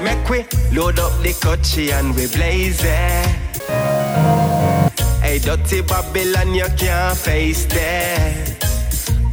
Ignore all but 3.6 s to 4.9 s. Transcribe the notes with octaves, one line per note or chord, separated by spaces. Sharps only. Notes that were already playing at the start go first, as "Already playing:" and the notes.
Already playing: G#4 C#5
C#2 B2 D#5
F5
F#5
F#1 F2 D#3 F5
F5
F#1 F#2 C#3 F#5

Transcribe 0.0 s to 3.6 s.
Make we load up the cutchy and we blaze it.